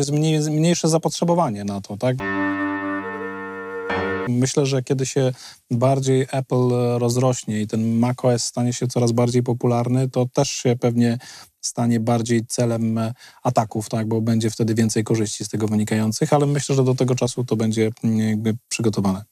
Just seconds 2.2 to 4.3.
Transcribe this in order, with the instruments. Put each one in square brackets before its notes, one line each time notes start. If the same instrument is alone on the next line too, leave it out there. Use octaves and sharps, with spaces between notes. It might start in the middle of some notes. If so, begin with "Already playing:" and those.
Already playing: [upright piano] G2
[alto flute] D4
D4
D4
A#4
A4
A#4
[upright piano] F#2
G2